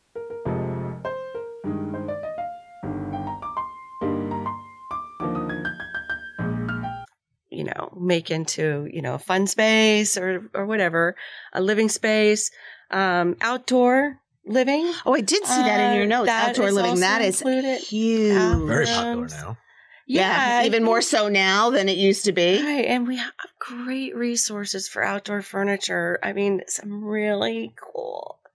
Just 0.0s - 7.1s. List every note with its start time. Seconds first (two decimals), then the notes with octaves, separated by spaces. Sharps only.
0.15 A#4
0.30 A#4
0.45 F1 F2 C3 F3 G#3
1.05 C5
1.35 A#4
1.64 G2 D#3 G#3
1.94 C5
2.08 D5
2.23 D#5
2.38 F5
2.83 G1 G2 D#3
3.13 G5
3.27 A#5
3.42 D6
3.57 C6
4.01 G2 D3 G3 A#3 D#4
4.31 A#5
4.46 C6
4.91 D6
5.20 D#2 D3 F3 A#3 D#4 D6
5.35 D#6
5.49 G#6
5.65 G6
5.80 G#6
5.95 G6
6.10 G6
6.39 A#1 A#2 G#3
6.69 F6
6.83 G5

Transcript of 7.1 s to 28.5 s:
you know, make into you know a fun space or or whatever, a living space, um, outdoor living. Oh, I did see that in your Uh, notes. that Outdoor is living. That is included. huge. Out- very Yeah. popular now. Yeah, even more so now than it used to be. Right, and we have great resources for outdoor furniture. I mean, some really cool,